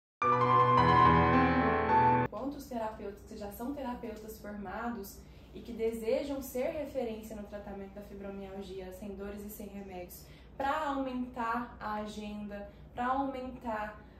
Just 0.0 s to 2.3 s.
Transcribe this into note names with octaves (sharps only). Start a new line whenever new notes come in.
B2 D6
B5
C6
B2
C6
E2 B5
C6
B5
E2
C4
A3
B2 A5